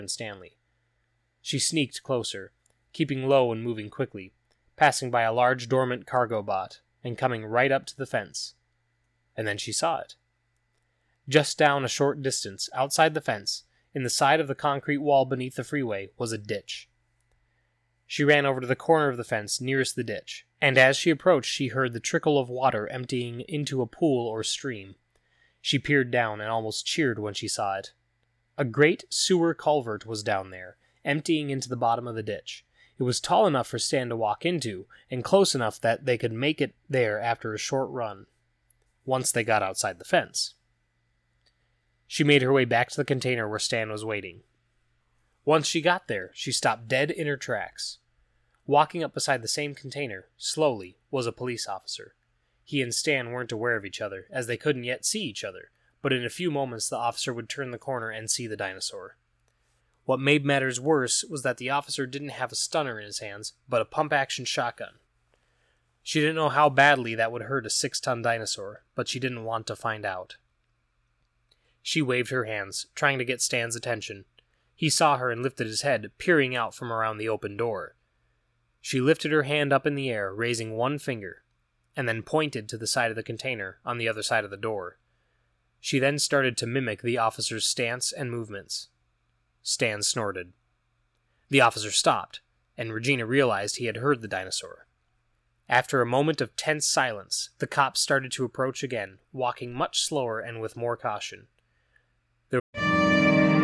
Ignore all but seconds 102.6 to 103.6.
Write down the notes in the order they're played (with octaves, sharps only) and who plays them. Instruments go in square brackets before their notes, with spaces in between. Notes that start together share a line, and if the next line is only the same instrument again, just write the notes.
[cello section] F2 D#3 G3 D5